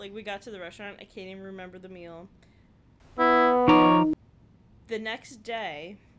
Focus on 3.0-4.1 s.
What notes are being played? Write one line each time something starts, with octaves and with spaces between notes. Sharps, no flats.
B3 E4
F3 D#4 C#5 A#5 D6